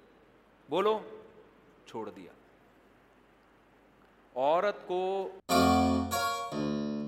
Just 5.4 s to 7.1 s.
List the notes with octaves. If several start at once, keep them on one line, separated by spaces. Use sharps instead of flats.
F2 F3 A3 F#4 F5 D6
A#4 C#5 F5
D2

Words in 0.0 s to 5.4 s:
بولو چھوڑ دیا عورت کو